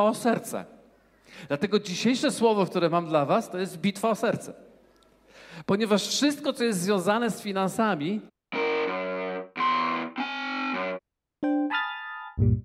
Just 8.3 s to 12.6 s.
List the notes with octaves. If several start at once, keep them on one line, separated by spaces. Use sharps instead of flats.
C#3 A#4
F#2
E2 C6
C4 G#5
F#2
D4 C5 G5
G#5 A5 B5 D#6 F6 A6
C#2 G2 A#2 G3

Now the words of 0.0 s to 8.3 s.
o serce. Dlatego dzisiejsze słowo, które mam dla Was, to jest bitwa o serce. Ponieważ wszystko, co jest związane z finansami,